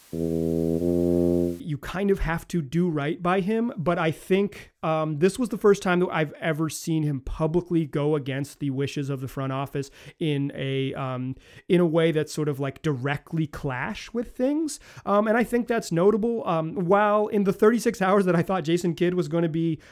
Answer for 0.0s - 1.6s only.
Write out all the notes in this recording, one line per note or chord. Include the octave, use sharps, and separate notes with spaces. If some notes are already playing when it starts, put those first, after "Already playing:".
E2
F2